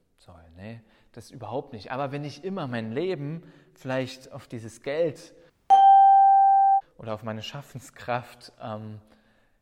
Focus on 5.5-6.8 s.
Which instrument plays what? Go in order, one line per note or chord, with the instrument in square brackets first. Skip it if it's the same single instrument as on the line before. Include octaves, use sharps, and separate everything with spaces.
[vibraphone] G5